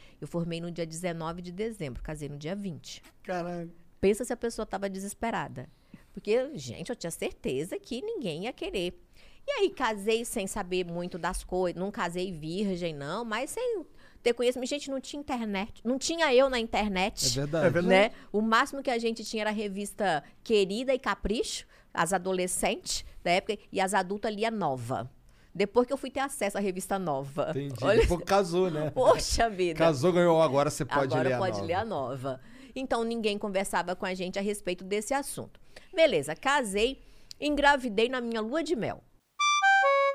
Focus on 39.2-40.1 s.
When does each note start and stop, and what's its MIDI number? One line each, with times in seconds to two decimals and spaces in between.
39.40 39.59 86
39.63 39.82 79
39.83 40.09 73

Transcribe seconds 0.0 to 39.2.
Eu formei no dia 19 de dezembro, casei no dia 20. Caralho. Pensa se a pessoa tava desesperada. Porque, gente, eu tinha certeza que ninguém ia querer. E aí, casei sem saber muito das coisas. Não casei virgem, não, mas sem ter conhecimento. Gente, não tinha internet. Não tinha eu na internet. É verdade. É verdade. Né? O máximo que a gente tinha era a revista Querida e Capricho, as adolescentes da época, e as adultas lia Nova. Depois que eu fui ter acesso à revista Nova. Entendi. Olha Depois casou, né? Poxa vida. Casou, ganhou, agora você pode Agora ler a pode nova. ler a nova. Então ninguém conversava com a gente a respeito desse assunto. Beleza, casei, engravidei na minha lua de mel.